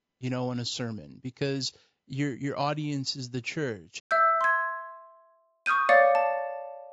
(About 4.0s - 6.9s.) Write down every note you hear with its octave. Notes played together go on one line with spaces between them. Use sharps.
E5 E6 G6
C6 G#6
C#6 D#6 F6 G6 D#7
C#5 D5 F5 D6 A6 C#7
A5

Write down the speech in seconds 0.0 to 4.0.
you know, in a sermon because your your audience is the church.